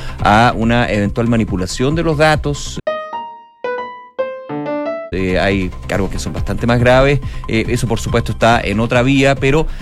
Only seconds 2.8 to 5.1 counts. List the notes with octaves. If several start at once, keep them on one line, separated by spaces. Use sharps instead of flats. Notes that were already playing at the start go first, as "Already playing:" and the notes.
D#5
A#5
B4
B5
C5
D3
D4
E5